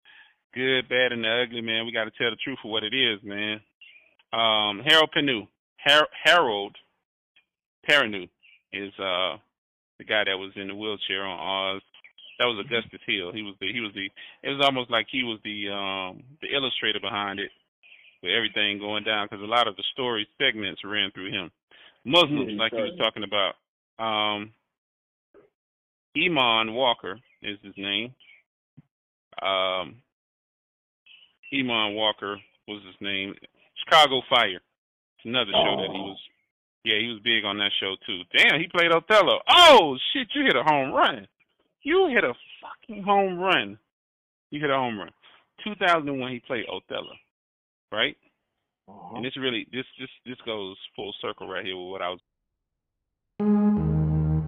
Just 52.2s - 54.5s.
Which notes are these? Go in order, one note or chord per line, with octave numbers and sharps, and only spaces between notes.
G#3
D#2